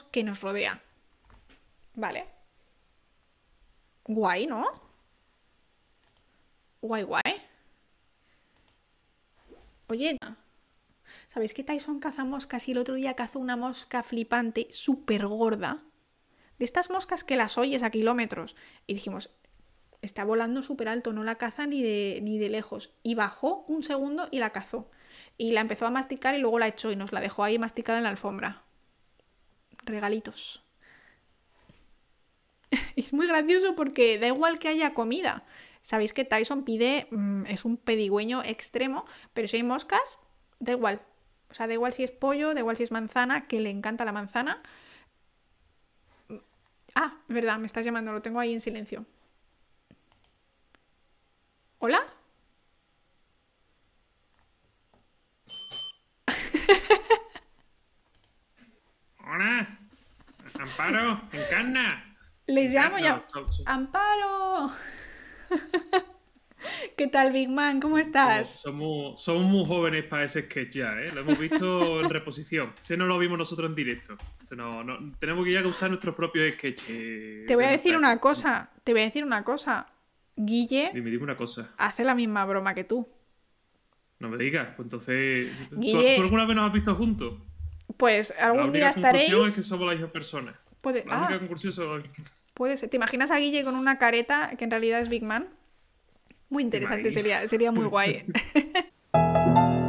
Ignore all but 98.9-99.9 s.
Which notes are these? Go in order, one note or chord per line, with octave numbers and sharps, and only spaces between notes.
E1 E5 G#5
E5 G#5
E2 B2
F5 A5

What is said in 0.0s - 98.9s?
que nos rodea. Vale. Guay, ¿no? Guay, guay. Oye, ¿sabéis que Tyson caza moscas y el otro día cazó una mosca flipante súper gorda? De estas moscas que las oyes a kilómetros. Y dijimos, está volando súper alto, no la caza ni de, ni de lejos. Y bajó un segundo y la cazó. Y la empezó a masticar y luego la echó y nos la dejó ahí masticada en la alfombra. Regalitos. es muy gracioso porque da igual que haya comida. Sabéis que Tyson pide, mm, es un pedigüeño extremo, pero si hay moscas, da igual. O sea, da igual si es pollo, da igual si es manzana, que le encanta la manzana. Ah, verdad, me estás llamando, lo tengo ahí en silencio. ¿Hola? Hola, Amparo, encarna. Les llamo ya. ¡Amparo! ¿Qué tal, Big Man? ¿Cómo estás? Somos, somos, muy jóvenes para ese sketch ya, ¿eh? Lo hemos visto en reposición. Si no lo vimos nosotros en directo. no, no, tenemos que ya usar nuestros propios sketches. Te voy a decir una cosa. Te voy a decir una cosa. Guille. Dime, dime una cosa. Hace la misma broma que tú. No me digas. Pues entonces. Guille... ¿Tú, alguna vez nos has visto juntos? Pues algún día estaréis. La es que somos la misma persona. Puede... La única ah. conclusión Puede ser. ¿Te imaginas a Guille con una careta que en realidad es Big Man? Muy interesante, sería, sería muy guay.